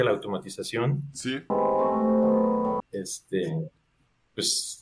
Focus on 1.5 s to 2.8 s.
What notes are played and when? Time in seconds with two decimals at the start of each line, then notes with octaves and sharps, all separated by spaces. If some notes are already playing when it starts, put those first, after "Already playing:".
Already playing: G#2 C3 E3 G#3 B3
1.79 A3 C4 D#4 F#4
2.22 D#3 F#3 B3
2.65 A2